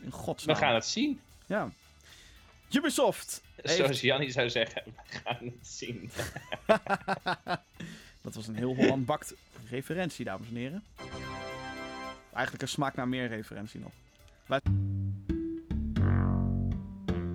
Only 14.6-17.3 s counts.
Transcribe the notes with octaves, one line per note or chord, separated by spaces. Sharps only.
G2
E4
D1
F#1
G3
F2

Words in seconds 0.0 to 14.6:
In We godsnaam. gaan het zien. Ja. Ubisoft heeft... Zoals Jannie zou zeggen, we gaan het zien. Dat was een heel Holland bakt referentie, dames en heren. Eigenlijk een smaak naar meer referentie nog. Wij